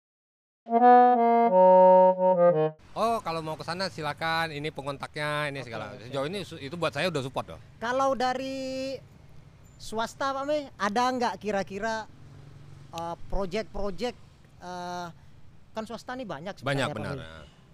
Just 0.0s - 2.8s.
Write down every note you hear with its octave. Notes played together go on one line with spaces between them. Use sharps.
A#3
B3
A#3
F#3
F#3
F3
D#3